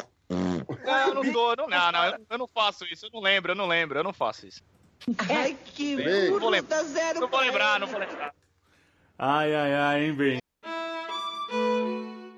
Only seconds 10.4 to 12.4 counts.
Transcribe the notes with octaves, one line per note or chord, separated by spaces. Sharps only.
E4
D6
A3 B4
F#4